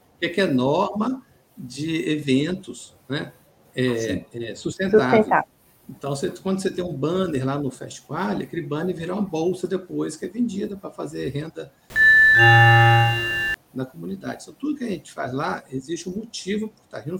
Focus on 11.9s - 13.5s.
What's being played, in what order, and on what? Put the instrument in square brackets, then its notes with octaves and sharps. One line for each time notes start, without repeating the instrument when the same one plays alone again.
[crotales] A6
[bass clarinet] A#2 [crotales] G6 A6 F7